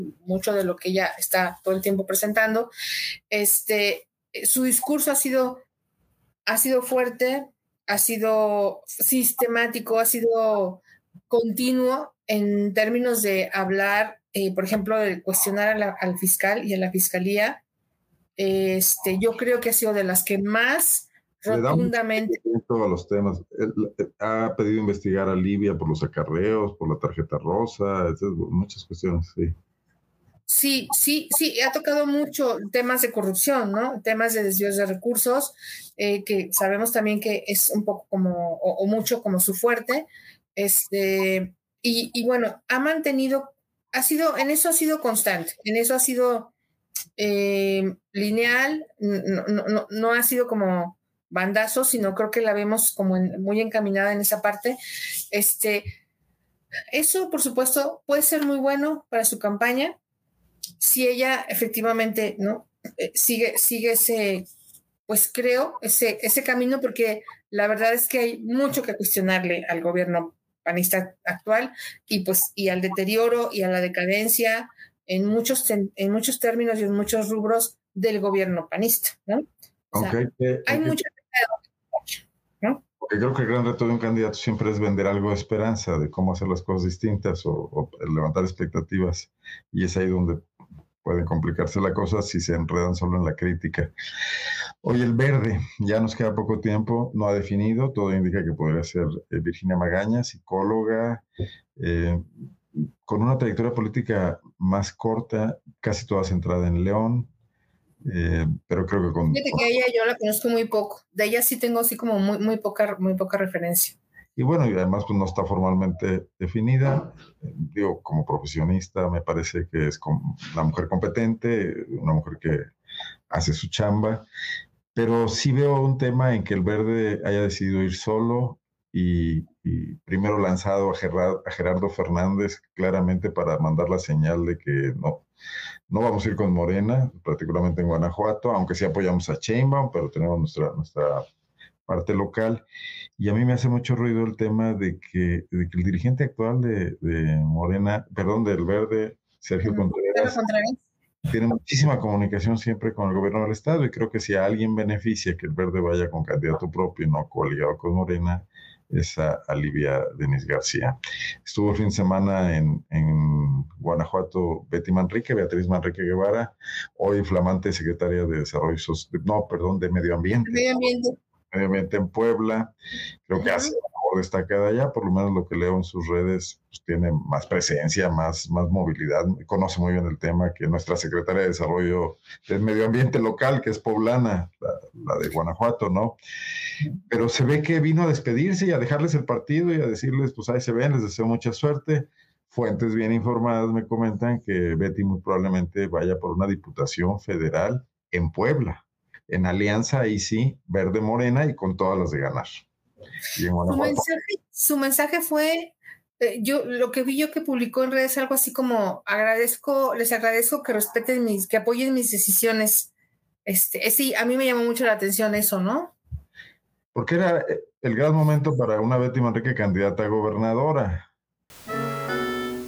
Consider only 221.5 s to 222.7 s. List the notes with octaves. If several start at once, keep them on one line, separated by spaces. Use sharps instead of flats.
C#3 A#3 A4 E5 A6
D2 B2 F#4 A4 F#6